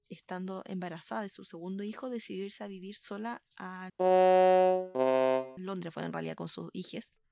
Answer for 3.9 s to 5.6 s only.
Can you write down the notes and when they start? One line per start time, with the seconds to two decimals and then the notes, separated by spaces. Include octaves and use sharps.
4.01 F#3
4.95 C3